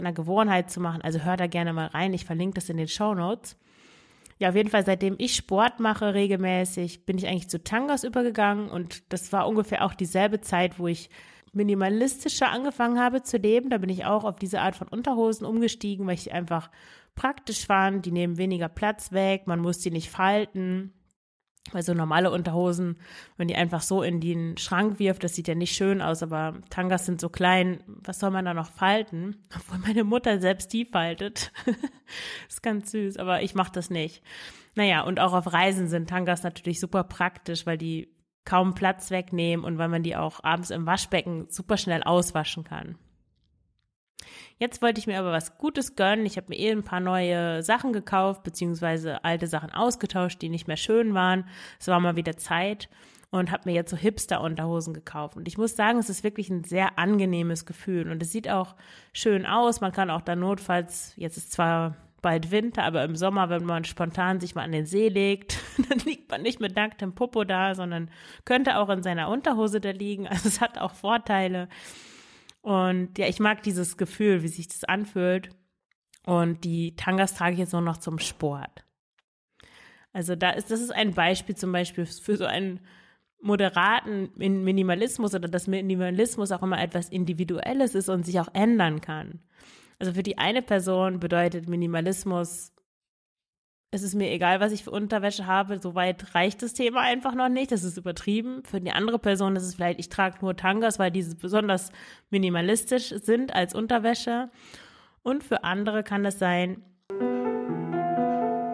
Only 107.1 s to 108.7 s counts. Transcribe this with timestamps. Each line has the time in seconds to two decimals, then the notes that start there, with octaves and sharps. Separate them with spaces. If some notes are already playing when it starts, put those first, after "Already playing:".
Already playing: G3
107.20 B3
107.45 A4
107.69 E3
107.92 F4
108.17 B3
108.41 A4